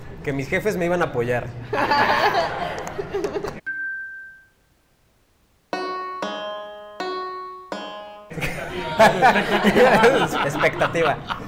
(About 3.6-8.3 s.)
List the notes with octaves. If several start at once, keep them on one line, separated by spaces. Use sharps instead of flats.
G6
F#4
G#3
F#4
G#3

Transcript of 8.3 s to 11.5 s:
Expectativa.